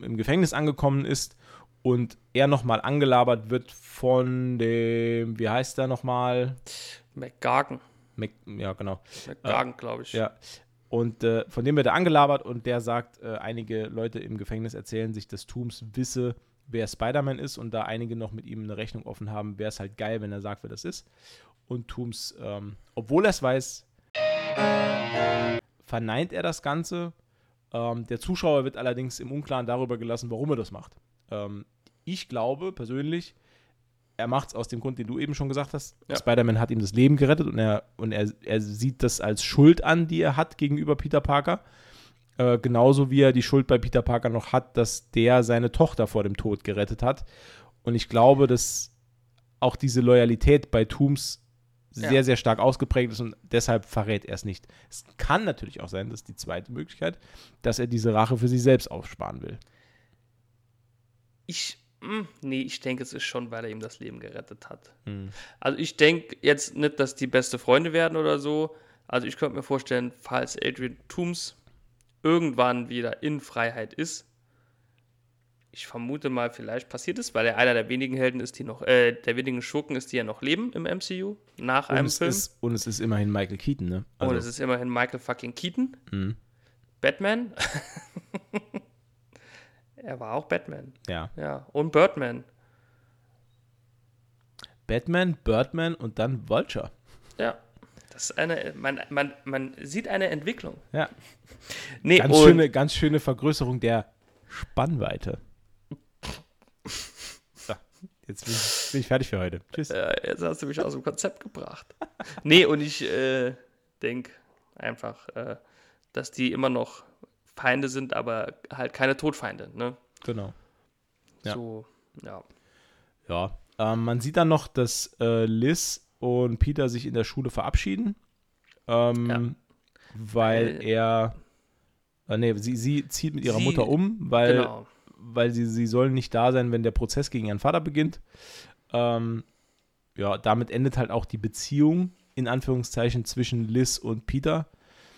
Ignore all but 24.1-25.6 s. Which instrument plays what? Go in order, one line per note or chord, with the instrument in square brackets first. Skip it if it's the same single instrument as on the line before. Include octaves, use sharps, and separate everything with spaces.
[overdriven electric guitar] D3 D#5
[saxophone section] C#3 G#3 [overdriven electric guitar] F4 D5
[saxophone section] D#2 D#3 F5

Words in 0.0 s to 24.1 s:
im Gefängnis angekommen ist und er nochmal angelabert wird von dem, wie heißt der nochmal? McGargan. Mc, ja, genau. McGargan, äh, glaube ich. Ja. Und äh, von dem wird er angelabert und der sagt, äh, einige Leute im Gefängnis erzählen sich, dass Tooms wisse, wer Spider-Man ist und da einige noch mit ihm eine Rechnung offen haben, wäre es halt geil, wenn er sagt, wer das ist. Und Tooms, ähm, obwohl er es weiß,